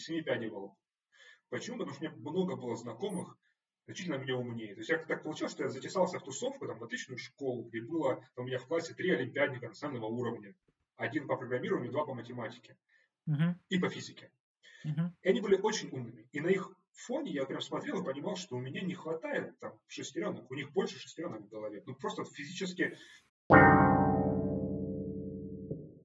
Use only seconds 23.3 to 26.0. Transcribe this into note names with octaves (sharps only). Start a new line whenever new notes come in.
C2 F#2 D3 D#3 C4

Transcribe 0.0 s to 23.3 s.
семи пядей волос. Почему? Потому что у меня много было знакомых, значительно меня умнее. То есть я так получилось, что я затесался в тусовку, там, в отличную школу, где было у меня в классе три олимпиадника национального уровня. Один по программированию, два по математике Мгм. и по физике. Мгм. И они были очень умными. И на их фоне я прям смотрел и понимал, что у меня не хватает там шестеренок, у них больше шестеренок в голове. Ну просто физически